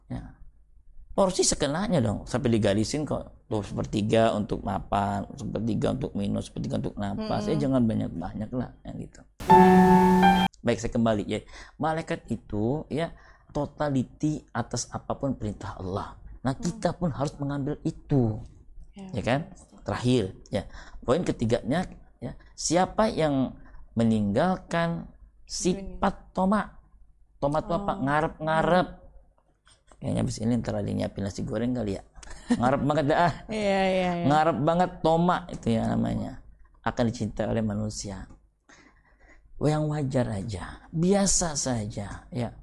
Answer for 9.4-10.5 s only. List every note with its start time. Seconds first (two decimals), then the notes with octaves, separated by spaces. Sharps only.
9.50 F#3 A5
10.23 G5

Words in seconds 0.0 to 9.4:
Ya. Porsi sekenanya dong, sampai digarisin kok. Tuh sepertiga untuk mapan, sepertiga untuk minum, sepertiga untuk napas. Ya jangan banyak-banyak lah, yang gitu.